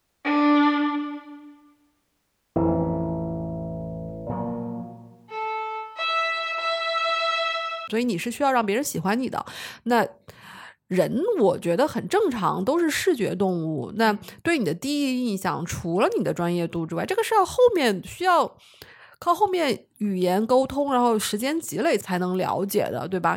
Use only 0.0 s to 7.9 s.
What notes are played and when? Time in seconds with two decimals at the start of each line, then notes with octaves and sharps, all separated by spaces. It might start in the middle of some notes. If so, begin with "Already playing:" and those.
0.24 D4
2.56 A1 F2 E3
4.29 A#2 F3 F#3
5.30 A4
5.97 E5
6.59 E5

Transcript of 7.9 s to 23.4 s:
所以你是需要让别人喜欢你的。那人我觉得很正常，都是视觉动物。那对你的第一印象，除了你的专业度之外，这个是要后面需要。靠后面语言沟通，然后时间积累才能了解的，对吧？